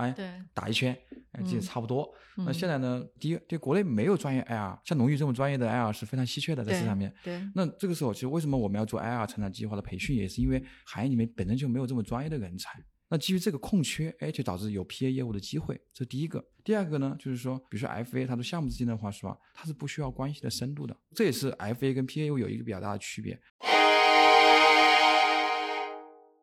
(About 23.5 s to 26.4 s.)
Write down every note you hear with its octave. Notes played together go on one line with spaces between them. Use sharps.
D#4 G#4 A#4 F#5 G5 C6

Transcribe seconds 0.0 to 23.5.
哎，对打一圈，哎，这也嗯差不多。那嗯现在呢，第一，对国内没有专业 IR，像龙宇这么专业的 IR 是非常稀缺的，在市场上面。对那这个时候，其实为什么我们要做 IR 成长计划的培训，也是因为行业里面本身就没有这么专业的人才。那基于这个空缺，哎，就导致有 PA 业务的机会，这是第一个。第二个呢，就是说，比如说 FA 它的项目之间的话，是吧？它是不需要关系的深度的，这也是 FA 跟 PA 业务有一个比较大的区别。